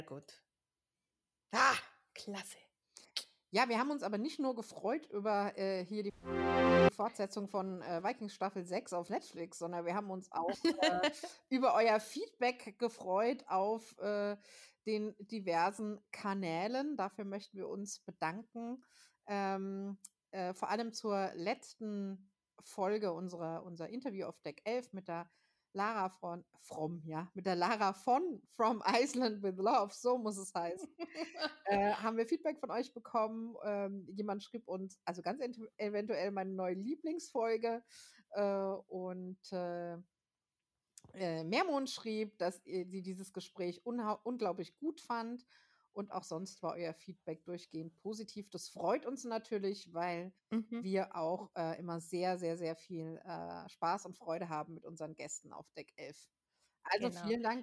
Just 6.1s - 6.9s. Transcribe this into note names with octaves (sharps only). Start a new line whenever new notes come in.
F2 F3 C4 G4 C5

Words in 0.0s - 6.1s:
gut. Ah, klasse. Ja, wir haben uns aber nicht nur gefreut über äh, hier die